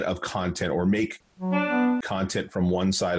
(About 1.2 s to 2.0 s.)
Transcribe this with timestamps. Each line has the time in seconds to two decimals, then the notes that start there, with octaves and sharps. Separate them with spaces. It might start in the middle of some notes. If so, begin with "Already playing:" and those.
1.39 F#3
1.53 D4
1.67 B3